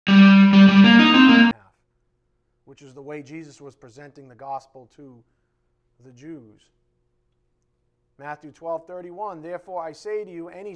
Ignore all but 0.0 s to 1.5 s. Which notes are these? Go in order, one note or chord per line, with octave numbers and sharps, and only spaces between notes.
G3
G3
G3
A#3
D#4
C4
A#3